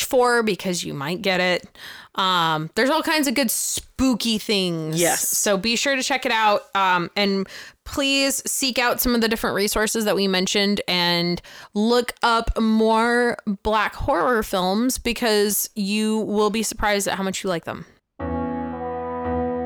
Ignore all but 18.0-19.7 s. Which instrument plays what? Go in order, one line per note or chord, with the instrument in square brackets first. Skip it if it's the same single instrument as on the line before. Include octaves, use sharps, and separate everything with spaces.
[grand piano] E2 [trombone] C#4
[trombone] B3
[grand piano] E2